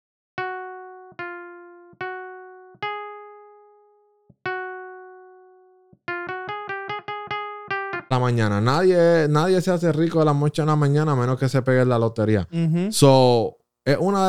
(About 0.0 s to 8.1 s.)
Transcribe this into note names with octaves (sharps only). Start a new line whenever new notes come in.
F#4
F4
F#4
G#4
F#4
F4
F#4
G#4
G4
G#4
G#4
G#4
G4
F4